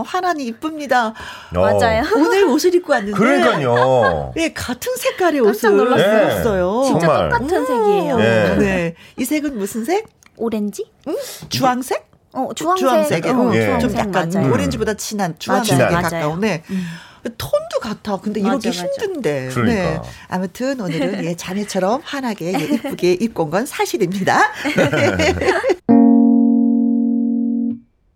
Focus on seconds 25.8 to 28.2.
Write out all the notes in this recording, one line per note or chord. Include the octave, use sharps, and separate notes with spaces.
A#3 C#4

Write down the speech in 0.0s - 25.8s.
환하니 이쁩니다. 어. 맞아요. 오늘 옷을 입고 왔는데. 그러니까요. 네, 같은 색깔의 옷을 입었어요. 네. 진짜 정말. 똑같은 음. 색이에요. 네. 네. 이 색은 무슨 색? 오렌지? 음? 주황색? 어, 주황색. 주황색. 어, 예. 주황색 좀 약간 맞아요. 오렌지보다 진한 주황색에 가까운. 네. 음. 톤도 같아. 근데 이러기 맞아, 힘든데. 맞아. 그러니까. 네. 아무튼 오늘은 예, 자매처럼 환하게 예, 이쁘게 입고 온건 사실입니다.